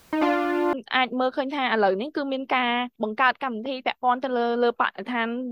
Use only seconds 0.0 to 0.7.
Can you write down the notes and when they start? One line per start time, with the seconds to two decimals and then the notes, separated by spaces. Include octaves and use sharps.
0.13 D#4
0.21 D4 F4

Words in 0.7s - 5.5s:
អាចមើលឃើញថាឥឡូវនេះគឺមានការបង្កើតកម្មវិធីពាក់ព័ន្ធទៅលើលើបរិស្ថាន